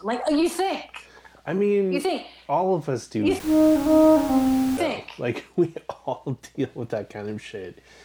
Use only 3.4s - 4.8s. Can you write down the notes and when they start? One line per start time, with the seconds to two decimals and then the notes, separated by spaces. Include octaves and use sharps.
3.44 D#4
3.76 C#4
3.86 D#4
4.17 C#4
4.29 C4